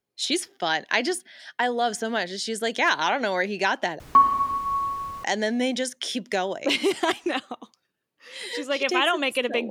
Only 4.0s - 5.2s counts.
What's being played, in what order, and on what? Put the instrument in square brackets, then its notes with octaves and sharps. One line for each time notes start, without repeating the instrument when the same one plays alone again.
[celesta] C#6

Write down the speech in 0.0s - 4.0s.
She's fun. I just, I love so much. She's like, yeah, I don't know where he got that.